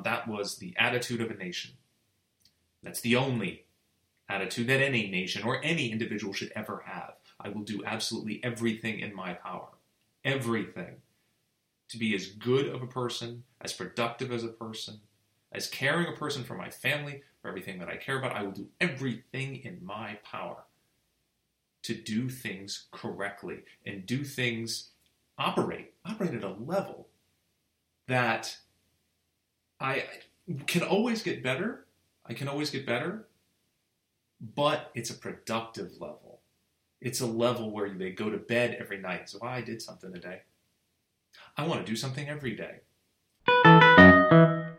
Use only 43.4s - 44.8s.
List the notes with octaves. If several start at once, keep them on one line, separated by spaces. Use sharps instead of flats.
B4
E3 A4
B4
F#2 D#5
E3